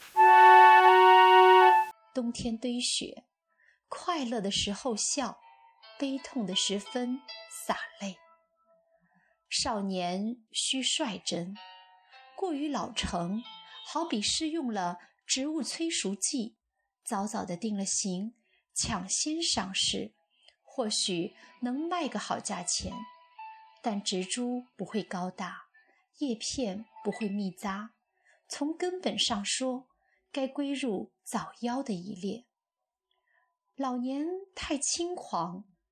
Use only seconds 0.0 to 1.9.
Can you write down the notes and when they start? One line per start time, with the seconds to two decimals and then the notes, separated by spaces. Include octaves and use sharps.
0.17 F#4 A5
0.84 A5
0.89 A#5
1.61 A5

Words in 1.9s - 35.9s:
冬天堆雪，快乐的时候笑，悲痛的时分洒泪。少年需率真，过于老成，好比施用了植物催熟剂，早早的定了型，抢先上市，或许能卖个好价钱，但植株不会高大，叶片不会密扎，从根本上说。该归入早夭的一列。老年太轻狂，